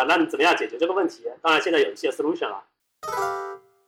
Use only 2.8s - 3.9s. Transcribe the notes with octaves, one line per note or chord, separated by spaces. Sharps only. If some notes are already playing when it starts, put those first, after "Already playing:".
G4 A4 B4 D#5 F5